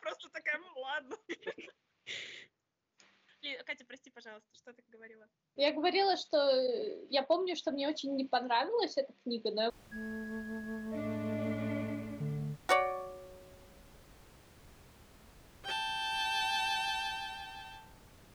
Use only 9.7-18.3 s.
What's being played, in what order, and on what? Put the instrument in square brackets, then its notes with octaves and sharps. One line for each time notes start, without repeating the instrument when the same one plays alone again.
[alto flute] A3 [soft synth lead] G#6
[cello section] A2 G#3 D4 [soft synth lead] D#5
[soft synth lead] D3
[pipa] F#4 C#5 D5
[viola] G5 A5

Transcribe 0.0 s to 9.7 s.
Просто такая, «М, ладно. Катя, прости, пожалуйста, что ты говорила? Я говорила, что э, я помню, что мне очень не понравилась эта книга, но я